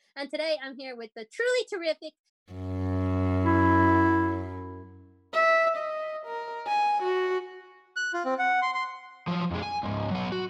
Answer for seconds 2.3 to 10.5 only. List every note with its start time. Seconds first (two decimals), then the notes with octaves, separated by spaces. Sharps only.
2.53 F#2
3.44 E4
5.33 E5
5.77 D#5
6.26 A#4
6.67 G#5
7.03 F#4
7.96 F#6
8.14 F4
8.25 C4
8.39 F#5
8.62 C6
8.74 C6
9.28 F3 F#3
9.51 F2 G#3
9.63 G#5
9.83 C#2 G#2
10.11 F#3 B3
10.32 F#4